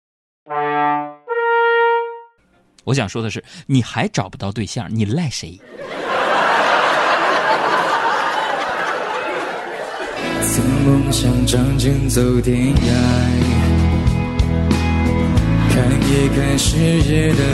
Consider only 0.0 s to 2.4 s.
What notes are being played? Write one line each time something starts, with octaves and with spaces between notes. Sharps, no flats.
D3
A#4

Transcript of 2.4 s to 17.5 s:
我想说的是，你还找不到对象，你赖谁？曾梦想仗剑走天涯，看一看世界的